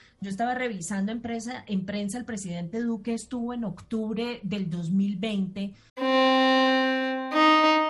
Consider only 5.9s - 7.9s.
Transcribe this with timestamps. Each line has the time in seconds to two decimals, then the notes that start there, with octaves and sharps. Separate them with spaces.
6.01 C4
7.33 D#4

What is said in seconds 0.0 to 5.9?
Yo estaba revisando empresa en prensa el presidente Duque estuvo en octubre del 2020